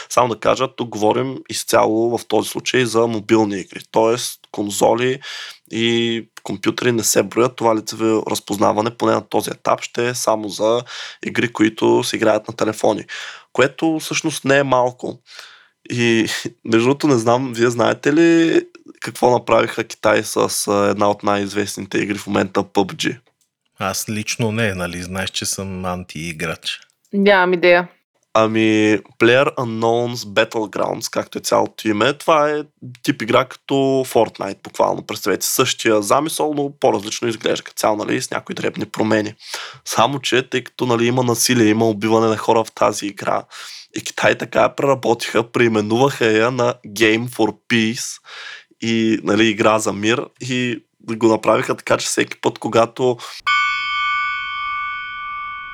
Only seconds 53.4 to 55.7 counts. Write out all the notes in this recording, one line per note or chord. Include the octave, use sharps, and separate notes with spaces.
C#6 D6 F#6 C#7 D7 G7